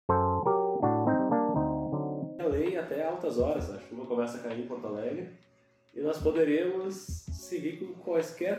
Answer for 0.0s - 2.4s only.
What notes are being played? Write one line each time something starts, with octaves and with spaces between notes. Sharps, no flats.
F#2 A4 C5
F#3 G4 A#4
A2 D4 F#4
C4 D#4
G3
A#3 D4
D2 C4 D#4
D3 F#3